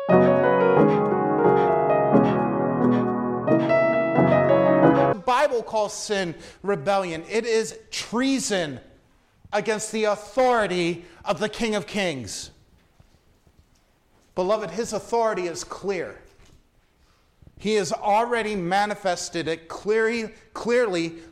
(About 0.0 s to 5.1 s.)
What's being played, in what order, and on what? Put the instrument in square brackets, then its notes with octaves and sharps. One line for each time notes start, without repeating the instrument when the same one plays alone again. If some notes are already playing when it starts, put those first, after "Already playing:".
Already playing: [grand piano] C#5
[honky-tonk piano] F#2 C#3 F#3 B3 [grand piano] D#5
[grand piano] C#5
B4
A#4
[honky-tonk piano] D#3 G#3 C#4 [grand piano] G#4
[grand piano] F#4
A#4
[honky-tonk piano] C#2 C#3 F#3 [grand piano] G#4
[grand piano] E5
D#5
[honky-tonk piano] E2 B2 G#3 C#4
B2 G#3 B3
[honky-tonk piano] C#3 E3 A#3 E4 A#4 [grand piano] D#5
[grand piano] E5
E5
[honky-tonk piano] F#2 C#3 E3 B3 [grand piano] E5
[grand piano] D#5
C#5
D#4
[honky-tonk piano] C#2 C#3 E3 [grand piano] B4
[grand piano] C#5